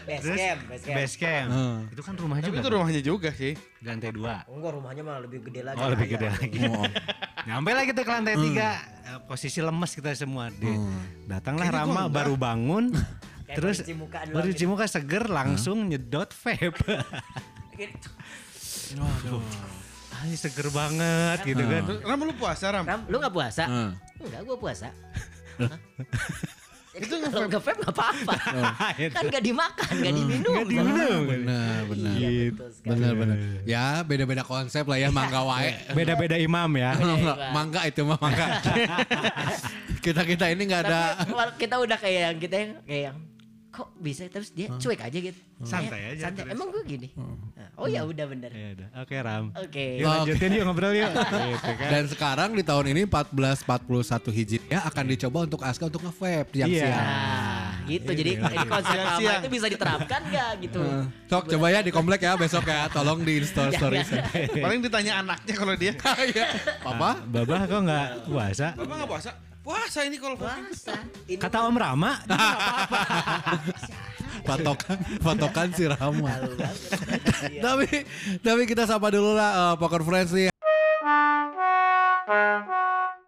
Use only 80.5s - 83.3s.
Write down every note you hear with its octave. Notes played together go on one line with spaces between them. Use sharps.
D#5
D4
F#4
G#3
F#4